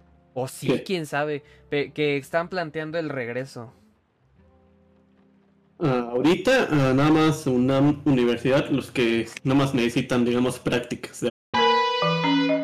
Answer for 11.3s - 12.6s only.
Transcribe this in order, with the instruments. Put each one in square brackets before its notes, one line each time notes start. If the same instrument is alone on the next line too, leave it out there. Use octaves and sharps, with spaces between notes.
[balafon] A#3 A#4 [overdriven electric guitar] B4 B5
[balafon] E3
C#4 A#5
D#5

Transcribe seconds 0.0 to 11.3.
O sí, ¿Qué? quién sabe, pe- que están planteando el regreso. Ah, ahorita ah, nada más una universidad, los que nada más necesitan, digamos, prácticas de